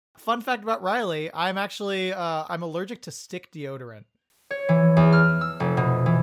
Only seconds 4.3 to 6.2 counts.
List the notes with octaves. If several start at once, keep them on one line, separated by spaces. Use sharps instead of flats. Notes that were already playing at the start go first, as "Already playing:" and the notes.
C#5
E3
E2
F6
E6
F1
B2
E3